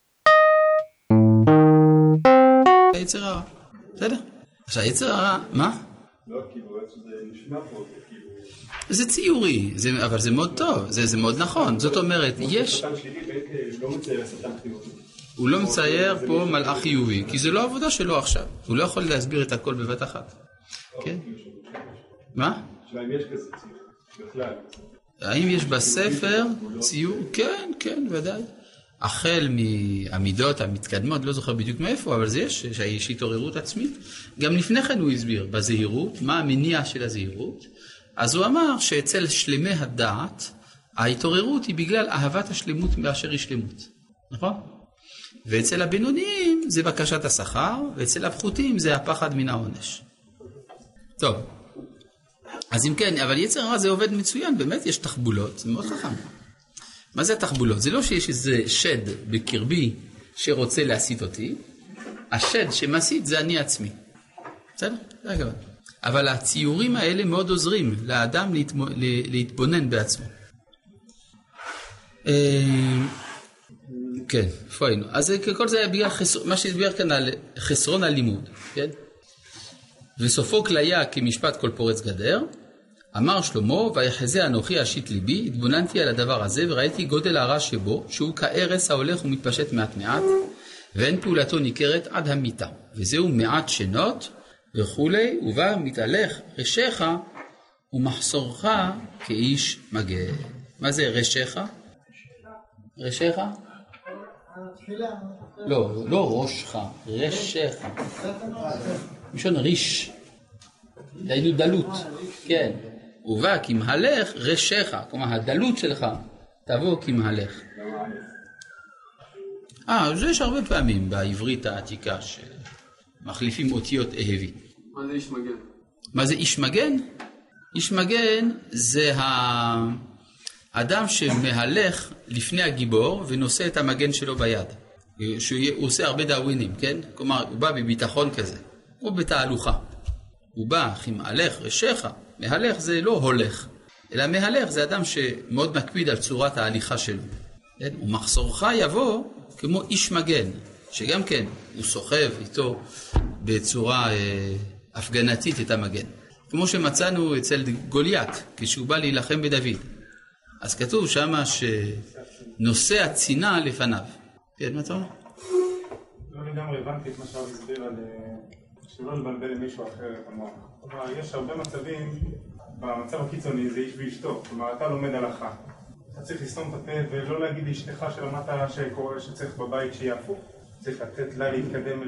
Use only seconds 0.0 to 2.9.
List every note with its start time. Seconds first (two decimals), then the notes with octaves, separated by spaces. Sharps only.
0.26 D#5
1.10 A2
1.47 D#3
2.25 C4
2.66 F#4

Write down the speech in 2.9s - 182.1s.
היצר הרע. בסדר? עכשיו, היצר הרע, מה? לא, כאילו, איך שזה נשמע פה, זה כאילו... זה ציורי, זה, אבל זה מאוד טוב, זה, זה מאוד נכון. זאת אומרת, יש, ואין לא. הוא לא מצייר פה מלאך חיובי, כי זה לא עבודה שלו עכשיו. הוא לא יכול להסביר את הכל בבת אחת. כן? מה? האם יש בספר ציור? כן, כן, ודאי. החל מהמידות המתקדמות, לא זוכר בדיוק מאיפה, אבל זה יש, שיש התעוררות עצמית. גם לפני כן הוא הסביר בזהירות, מה המניע של הזהירות. אז הוא אמר שאצל שלמי הדעת, ההתעוררות היא בגלל אהבת השלמות באשר היא שלמות. נכון? ואצל הבינוניים זה בקשת השכר, ואצל הפחותים זה הפחד מן העונש. טוב, אז אם כן, אבל יצר הרע זה עובד מצוין, באמת יש תחבולות, זה מאוד חכם. מה זה התחבולות? זה לא שיש איזה שד בקרבי שרוצה להסית אותי, השד שמסית זה אני עצמי. בסדר? זה הכוונה. אבל הציורים האלה מאוד עוזרים לאדם להתמו- להתבונן בעצמו. אה, כן, איפה היינו? אז כל זה היה בגלל חסר, מה שדיבר כאן על חסרון הלימוד, כן? וסופו כליה כמשפט כל פורץ גדר. אמר שלמה, ויחזה אנוכי אשית ליבי, התבוננתי על הדבר הזה וראיתי גודל הרע שבו, שהוא כארס ההולך ומתפשט מעט מעט, ואין פעולתו ניכרת עד המיתה. וזהו מעט שנות וכולי, ובא מתהלך רשך ומחסורך כאיש מגן. מה זה? רשך? התפילה. לא, לא ראשך, רשך. מלשון ריש. דהיינו דלות, כן. ובא כמהלך רשך, כלומר הדלות שלך תבוא כמהלך. אה, זה יש הרבה פעמים בעברית העתיקה שמחליפים אותיות אהבי. מה זה איש מגן? מה זה איש מגן? איש מגן זה האדם שמהלך לפני הגיבור ונושא את המגן שלו ביד. שהוא עושה הרבה דאווינים, כן? כלומר, הוא בא בביטחון כזה, או בתהלוכה. הוא בא, אחי מהלך, רשך, מהלך זה לא הולך, אלא מהלך זה אדם שמאוד מקפיד על צורת ההליכה שלו. כן? ומחסורך יבוא כמו איש מגן, שגם כן, הוא סוחב איתו בצורה אה, הפגנתית את המגן. כמו שמצאנו אצל גוליית, כשהוא בא להילחם בדוד. אז כתוב שמה שנושא הצינה לפניו. כן, מה אתה אומר? לא לגמרי הבנתי את מה שהרב הסביר על אה, שלא לבלבל למישהו אחר את המוח. כלומר, יש הרבה מצבים, במצב הקיצוני זה איש ואשתו. כלומר, אתה לומד הלכה. אתה צריך לסתום את הפה ולא להגיד לאשתך שלמדת שצריך בבית שיהיה הפוך. צריך לתת לה להתקדם